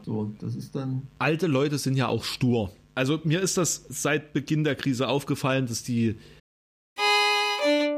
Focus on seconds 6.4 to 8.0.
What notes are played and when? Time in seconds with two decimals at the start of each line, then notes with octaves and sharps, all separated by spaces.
6.99 G#4 B5
7.61 D4 D5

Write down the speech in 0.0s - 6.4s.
So. Das ist dann Alte Leute sind ja auch stur. Also mir ist das seit Beginn der Krise aufgefallen, dass die,